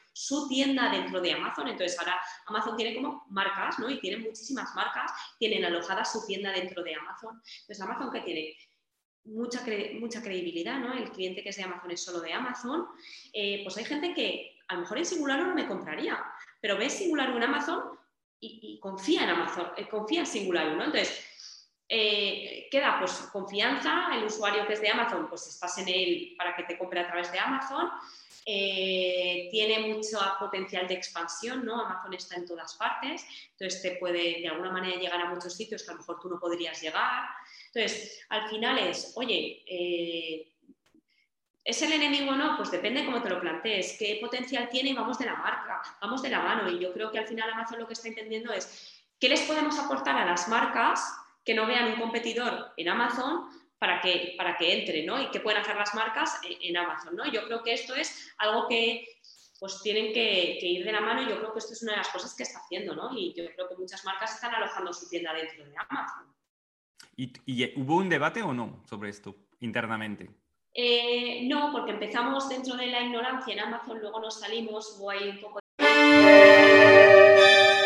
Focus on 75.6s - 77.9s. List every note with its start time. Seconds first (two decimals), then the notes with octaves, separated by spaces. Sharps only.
75.81 D4 A4 C6
76.18 G4 D5 D#5
77.37 G5 D#6 A6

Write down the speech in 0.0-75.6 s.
su tienda dentro de Amazon. Entonces ahora Amazon tiene como marcas, ¿no? Y tiene muchísimas marcas, tienen alojada su tienda dentro de Amazon. Entonces Amazon ¿qué tiene mucha, mucha credibilidad, ¿no? El cliente que es de Amazon es solo de Amazon. Eh, pues hay gente que a lo mejor en Singular no me compraría, pero ve Singular en Amazon y, confía en Amazon, eh, confía en Singular ¿no? Entonces, eh, queda pues confianza, el usuario que es de Amazon, pues estás en él para que te compre a través de Amazon. tiene mucho potencial de expansión, ¿no? Amazon está en todas partes, entonces te puede de alguna manera llegar a muchos sitios que a lo mejor tú no podrías llegar. Entonces, al final es, oye, eh, ¿es el enemigo o no? Pues depende cómo te lo plantees, qué potencial tiene y vamos de la marca, vamos de la mano. Y yo creo que al final Amazon lo que está entendiendo es, ¿qué les podemos aportar a las marcas que no vean un competidor en Amazon para que, para que entre, ¿no? Y qué pueden hacer las marcas en, Amazon, ¿no? Yo creo que esto es algo que pues tienen que, que, ir de la mano y yo creo que esto es una de las cosas que está haciendo, ¿no? Y yo creo que muchas marcas están alojando su tienda dentro de Amazon. ¿Y, hubo un debate o no sobre esto internamente? Eh, no, porque empezamos dentro de la ignorancia en Amazon, luego nos salimos, hubo ahí un poco